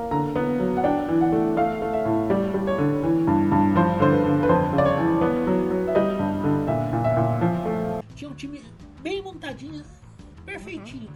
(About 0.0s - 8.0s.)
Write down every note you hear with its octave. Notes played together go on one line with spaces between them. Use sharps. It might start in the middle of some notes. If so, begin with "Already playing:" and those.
Already playing: A#3
D3 A#5
B3
F#3
F#5
D4 G5
E3
F#5
A3
A3 F5
A3
E5
A2
G3 D5
G3
C#5
D3
E3
G2
G2
F3 C5
D3 C5
B4
D3
B4
F2 C5
C#3
D5
C#5
E3
B3
F#3
F#3
E5
G3 D#5
G2
D3
A#2 E5
A#2
E5
A#2
F3
A3